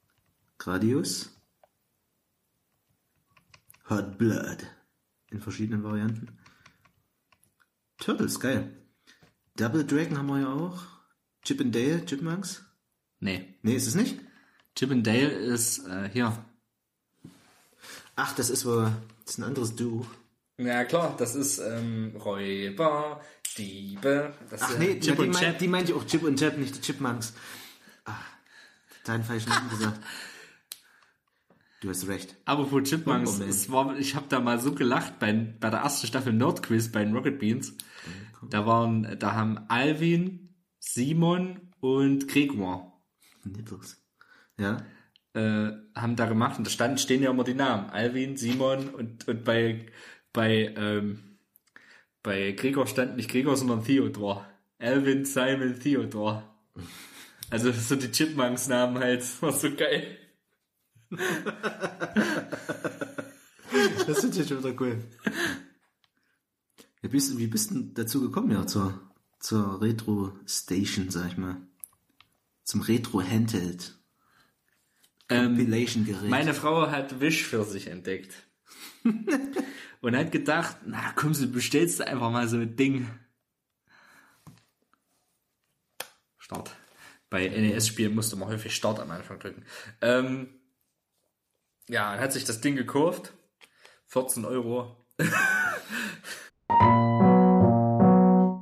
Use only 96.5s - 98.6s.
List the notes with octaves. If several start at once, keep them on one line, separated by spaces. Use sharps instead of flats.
A#5
A#2 B5
F#3 B3
A#2
F#3 B3